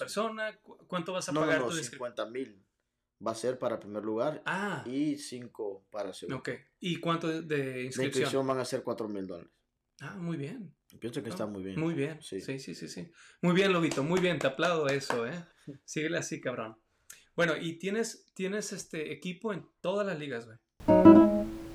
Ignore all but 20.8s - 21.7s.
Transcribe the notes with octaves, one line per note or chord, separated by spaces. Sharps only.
F#3 D#4
G#3 E4
E4
G#3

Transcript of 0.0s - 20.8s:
persona. ¿Cu- ¿Cuánto vas a no, no, pagar no, inscripción? 50 mil va a ser para el primer lugar Ah, y 5 para el segundo. ok. ¿Y cuánto de- de De inscripción? inscripción van a ser 4 mil dólares. Ah, muy bien. Pienso que está muy bien. Muy bien. Sí. Sí. sí, sí, sí, Muy bien, Lobito. Muy bien. Te aplaudo eso, ¿eh? Síguele así, cabrón. Bueno, y tienes, tienes este equipo en todas las ligas, güey.